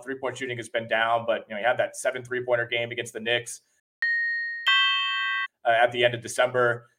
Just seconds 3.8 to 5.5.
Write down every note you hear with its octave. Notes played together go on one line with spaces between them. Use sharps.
A#6
C#6 G6 B6 E7 G7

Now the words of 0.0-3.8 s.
The three point shooting has been down, but you know, he had that seven three pointer game against the Knicks